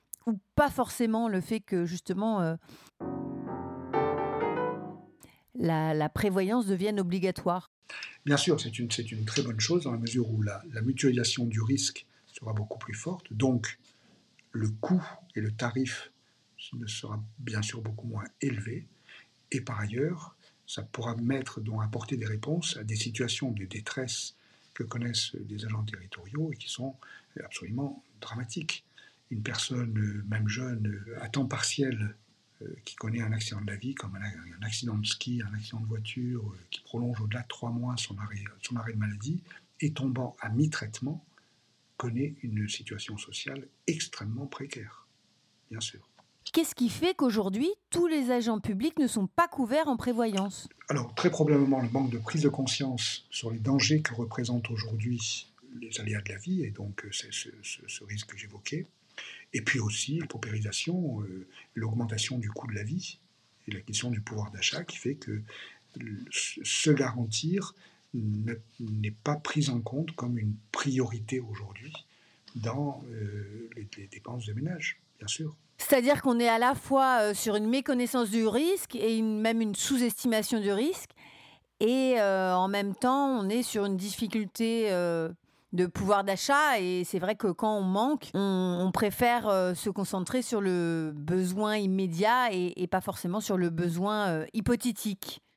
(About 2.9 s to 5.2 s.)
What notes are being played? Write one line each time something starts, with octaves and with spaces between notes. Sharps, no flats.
F#1 E2 C#3 F#3
F#1 F2 C3
F1 D#2 D3 G4 A4
G4 A4
A4
A1 G#2 D#3 F#3 G#4 A#4
A4 B4